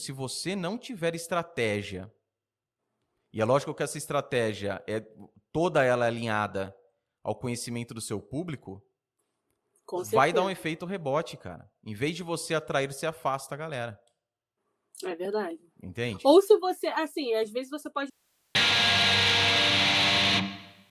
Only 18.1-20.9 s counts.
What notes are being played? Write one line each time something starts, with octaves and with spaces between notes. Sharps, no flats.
G2 A#3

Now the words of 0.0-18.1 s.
se você não tiver estratégia, e é lógico que essa estratégia é toda ela alinhada ao conhecimento do seu público, vai dar um efeito rebote, cara. Em vez de você atrair, você afasta a galera. É verdade. Entende? Ou se você, assim, às vezes você pode